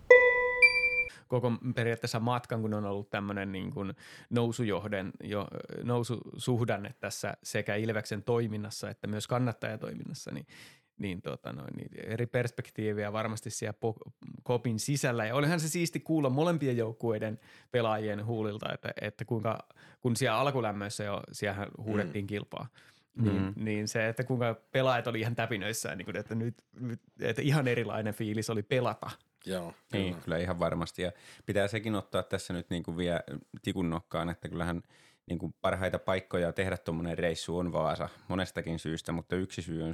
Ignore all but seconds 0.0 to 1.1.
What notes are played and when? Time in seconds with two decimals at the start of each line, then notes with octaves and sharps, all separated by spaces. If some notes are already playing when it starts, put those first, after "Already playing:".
0.10 B4
0.62 D7